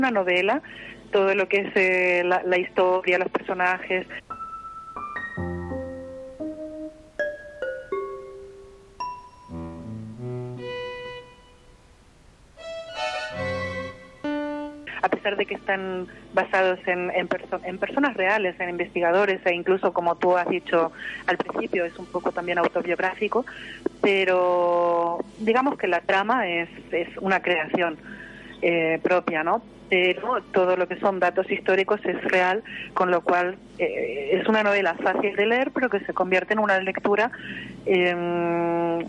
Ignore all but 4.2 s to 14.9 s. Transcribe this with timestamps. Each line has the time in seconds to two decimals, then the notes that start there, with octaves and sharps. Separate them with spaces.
4.30 E6
4.96 D6
5.16 A#6
5.37 F2
5.70 C4
6.40 D#4
7.19 D5
7.62 C5
7.92 G4
9.00 B5
9.50 E2
9.84 A2
10.16 B2
10.60 B4
12.59 E5
12.93 D#5 F#5 A5 E6 F#6
13.32 F#2 C3 C5 C#6 B6
14.24 D4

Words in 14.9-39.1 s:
a pesar de que están basados en, en, en, personas reales, en investigadores e incluso, como tú has dicho al principio, es un poco también autobiográfico, pero digamos que la trama es, es una creación eh, propia, ¿no? pero todo lo que son datos históricos es real, con lo cual eh, es una novela fácil de leer, pero que se convierte en una lectura eh,